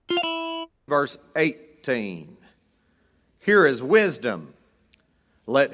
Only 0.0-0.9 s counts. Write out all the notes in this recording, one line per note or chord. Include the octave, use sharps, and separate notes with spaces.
F4
F5
E4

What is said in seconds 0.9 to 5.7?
verse 18. Here is wisdom. Let